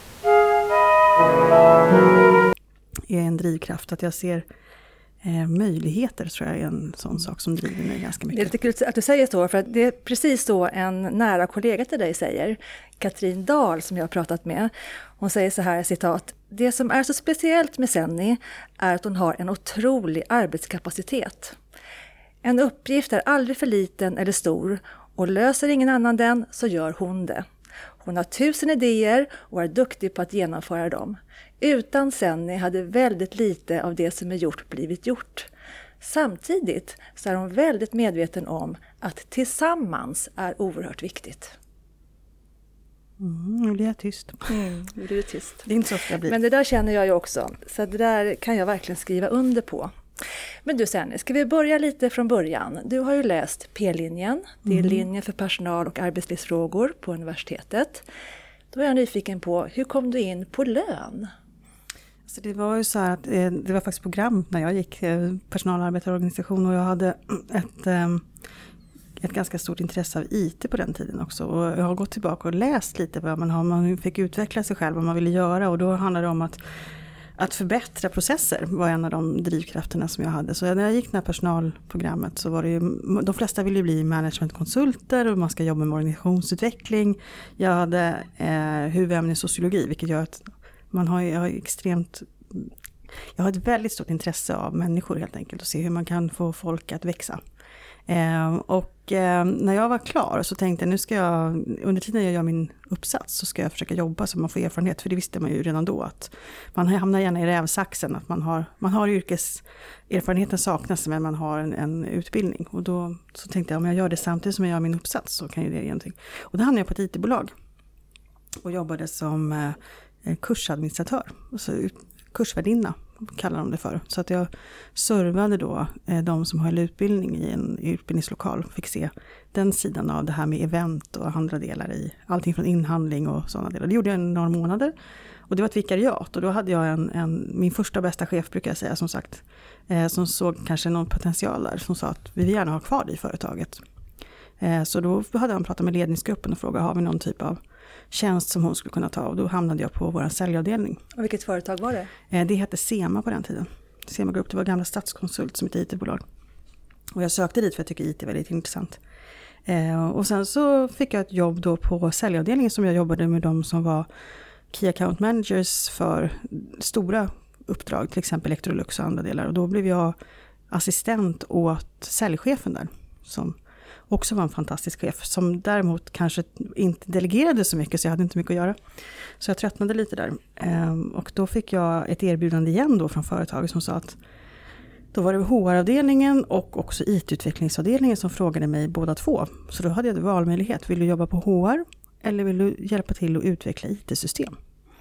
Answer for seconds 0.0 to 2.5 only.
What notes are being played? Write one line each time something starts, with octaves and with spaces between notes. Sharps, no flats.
G#4 F5
D#5 B5
A#2 C#3 E3
E5 A5
F#3 A#4 B5